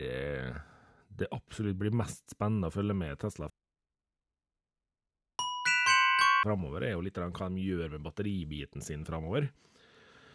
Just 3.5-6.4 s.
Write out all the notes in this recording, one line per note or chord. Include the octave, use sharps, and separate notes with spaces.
B5
F#6 B6 D7 E7 F7
C6 G6 C#7 E7 F#7
C#6 G6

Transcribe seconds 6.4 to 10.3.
framover, er jo litt hva de gjør med batteribiten sin framover.